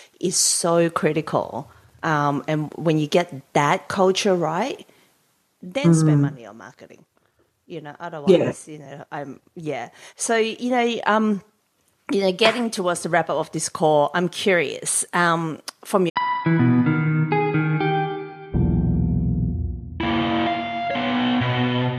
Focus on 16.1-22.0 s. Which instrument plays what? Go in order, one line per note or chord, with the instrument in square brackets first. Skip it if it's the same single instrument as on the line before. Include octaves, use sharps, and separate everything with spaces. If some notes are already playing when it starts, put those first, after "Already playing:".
[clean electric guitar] B5
E3
B2
D#3
G#4
D#3
G4
[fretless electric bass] B1 E2 A#2 D3
[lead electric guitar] A#3 E4
F5
B3 C#5
B2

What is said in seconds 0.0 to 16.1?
is so critical. Um, and when you get that culture right, then mm. spend money on marketing you know otherwise yeah. you know i'm yeah so you know um you know getting towards the wrap up of this call i'm curious um from your